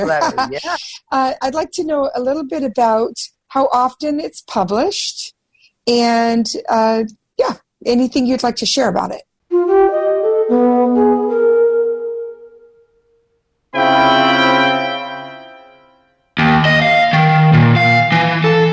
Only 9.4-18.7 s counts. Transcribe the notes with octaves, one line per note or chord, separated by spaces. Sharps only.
F4
G4
D#5
A4
B3
G#4
A#4
C#3 C4 E4 F4 G5 B5
D#2
D#5
F5
D#3
A#2
F5
E3
A4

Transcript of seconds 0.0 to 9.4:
newsletter, yeah. uh, I'd like to know a little bit about how often it's published, and uh, yeah, anything you'd like to share about it.